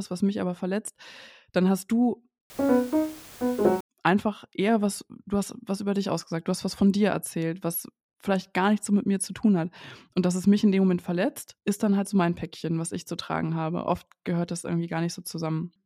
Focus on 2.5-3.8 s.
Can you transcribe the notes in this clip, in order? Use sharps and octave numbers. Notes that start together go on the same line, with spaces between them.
C#4
B3
D#4
B3
G#3
F#3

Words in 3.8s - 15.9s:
einfach eher was, du hast was über dich ausgesagt, du hast was von dir erzählt, was vielleicht gar nichts so mit mir zu tun hat. Und dass es mich in dem Moment verletzt, ist dann halt so mein Päckchen, was ich zu tragen habe. Oft gehört das irgendwie gar nicht so zusammen.